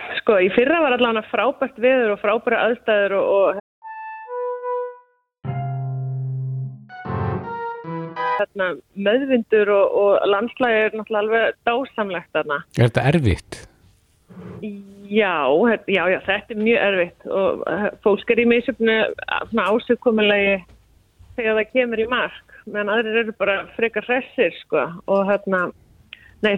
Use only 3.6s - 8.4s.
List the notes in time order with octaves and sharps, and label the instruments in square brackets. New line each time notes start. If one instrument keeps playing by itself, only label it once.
[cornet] A5
B4
B4
[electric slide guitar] C3 G#3 F5
[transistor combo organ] F#5
F2 G#2 C3 F#3 A3
A#4
E3
B4 D#5 G5 G#5 B5